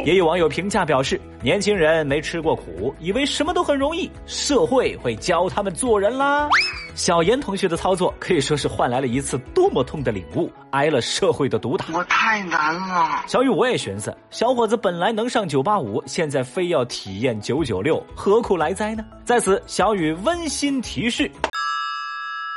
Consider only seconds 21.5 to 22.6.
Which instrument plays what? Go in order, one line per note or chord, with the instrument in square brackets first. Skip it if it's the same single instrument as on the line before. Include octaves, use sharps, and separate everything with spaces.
[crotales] D6 E6 G#6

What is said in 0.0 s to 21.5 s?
也有网友评价表示，年轻人没吃过苦，以为什么都很容易，社会会教他们做人啦。小严同学的操作可以说是换来了一次多么痛的领悟，挨了社会的毒打。我太难了。小雨，我也寻思，小伙子本来能上九八五，现在非要体验九九六，何苦来哉呢？在此，小雨温馨提示：